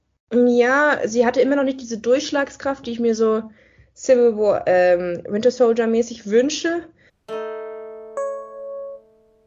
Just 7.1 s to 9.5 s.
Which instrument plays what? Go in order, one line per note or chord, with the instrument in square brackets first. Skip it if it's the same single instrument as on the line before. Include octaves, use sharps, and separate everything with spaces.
[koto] A3 D#4
[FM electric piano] C#5